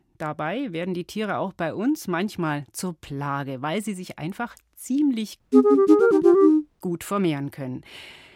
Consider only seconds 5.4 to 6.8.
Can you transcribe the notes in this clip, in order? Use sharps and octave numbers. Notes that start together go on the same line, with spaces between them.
C4 G#4
G#4
C#4
G4
D#4 G#4
G4 A#4
D#4 G4
F4 G4
G4
D#4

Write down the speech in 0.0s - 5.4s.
Dabei werden die Tiere auch bei uns manchmal zur Plage, weil sie sich einfach ziemlich